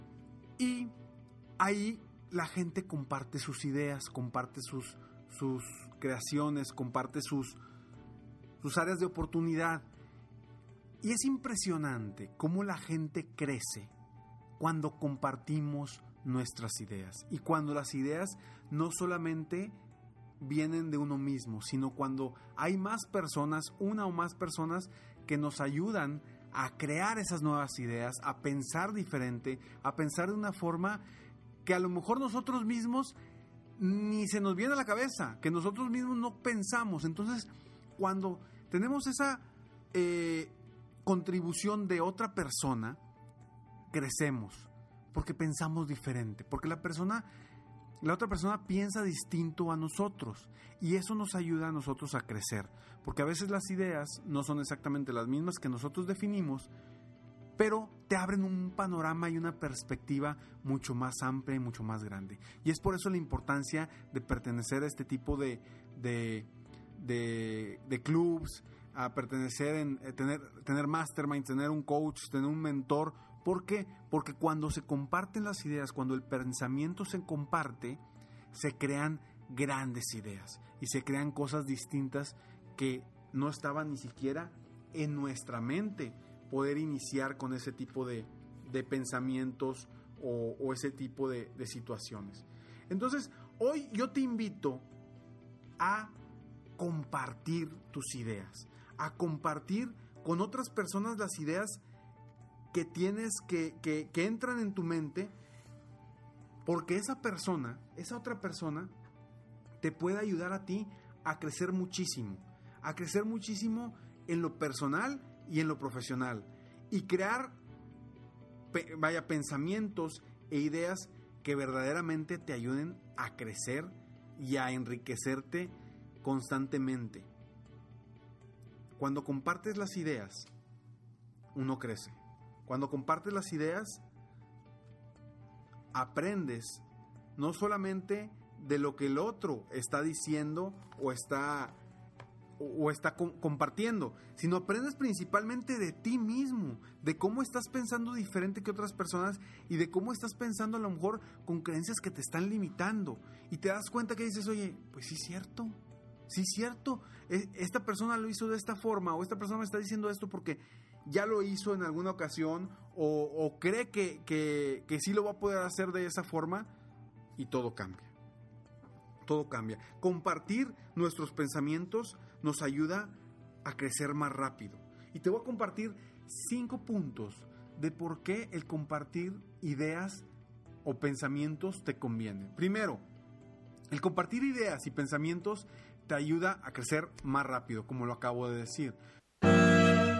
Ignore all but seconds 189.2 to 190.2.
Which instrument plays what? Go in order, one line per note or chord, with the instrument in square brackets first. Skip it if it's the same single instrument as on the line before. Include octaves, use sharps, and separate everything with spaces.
[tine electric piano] G2 F3 [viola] A#3 E5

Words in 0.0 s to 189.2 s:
y ahí la gente comparte sus ideas, comparte sus, sus creaciones, comparte sus, sus áreas de oportunidad. Y es impresionante cómo la gente crece cuando compartimos nuestras ideas. Y cuando las ideas no solamente vienen de uno mismo, sino cuando hay más personas, una o más personas que nos ayudan a crear esas nuevas ideas, a pensar diferente, a pensar de una forma que a lo mejor nosotros mismos ni se nos viene a la cabeza, que nosotros mismos no pensamos. Entonces, cuando tenemos esa eh, contribución de otra persona, crecemos, porque pensamos diferente, porque la persona, la otra persona piensa distinto a nosotros y eso nos ayuda a nosotros a crecer, porque a veces las ideas no son exactamente las mismas que nosotros definimos, pero te abren un panorama y una perspectiva mucho más amplia y mucho más grande. Y es por eso la importancia de pertenecer a este tipo de, de, de, clubs, a pertenecer en eh, tener, tener masterminds, tener un coach, tener un mentor. ¿Por qué? Porque cuando se comparten las ideas, cuando el pensamiento se comparte, se crean grandes ideas y se crean cosas distintas que no estaban ni siquiera en nuestra mente poder iniciar con ese tipo de, de pensamientos o, ese tipo de, de situaciones. Entonces, hoy yo te invito a compartir tus ideas, a compartir con otras personas las ideas que tienes que, que, entran en tu mente, porque esa persona, esa otra persona, te puede ayudar a ti a crecer muchísimo, a crecer muchísimo en lo personal y en lo profesional, y crear, vaya, pensamientos e ideas que verdaderamente te ayuden a crecer y a enriquecerte constantemente. Cuando compartes las ideas, uno crece. Cuando compartes las ideas, aprendes no solamente de lo que el otro está diciendo o está o está compartiendo, sino aprendes principalmente de ti mismo, de cómo estás pensando diferente que otras personas y de cómo estás pensando a lo mejor con creencias que te están limitando. Y te das cuenta que dices, oye, pues sí es cierto, sí es cierto, esta persona lo hizo de esta forma o esta persona me está diciendo esto porque ya lo hizo en alguna ocasión o, cree que, que, que sí lo va a poder hacer de esa forma y todo cambia. Todo cambia. Compartir nuestros pensamientos nos ayuda a crecer más rápido. Y te voy a compartir cinco puntos de por qué el compartir ideas o pensamientos te conviene. Primero, el compartir ideas y pensamientos te ayuda a crecer más rápido, como lo acabo de decir.